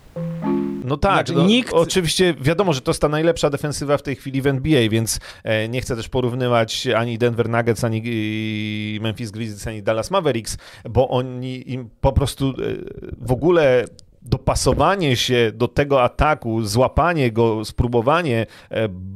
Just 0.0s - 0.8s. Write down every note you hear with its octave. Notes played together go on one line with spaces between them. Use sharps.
E3
G#3 C#4 F4